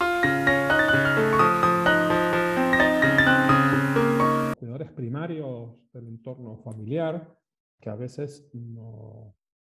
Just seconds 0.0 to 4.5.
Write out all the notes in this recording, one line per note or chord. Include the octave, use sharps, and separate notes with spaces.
F4
C#3 A#6
C#4 A#6
D#4 F#6
A6
F#6
C#3
F6
A3
C#6
F3 D#6
F3 D#6
D#4 F#6
F3
F3
C4
A#6
D#4 A6
C#3 A#6
A6
C4 F#6
C#3 D#6
C#3
A#3
D#4 C#6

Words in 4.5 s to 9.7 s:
cuidadores primarios del entorno familiar, que a veces no,